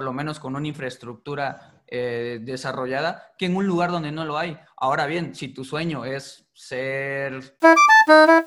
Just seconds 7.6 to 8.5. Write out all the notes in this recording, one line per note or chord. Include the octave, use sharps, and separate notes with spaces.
E4
D6
A5
D#4
E4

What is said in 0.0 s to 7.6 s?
lo menos con una infraestructura eh, desarrollada, que en un lugar donde no lo hay. Ahora bien, si tu sueño es ser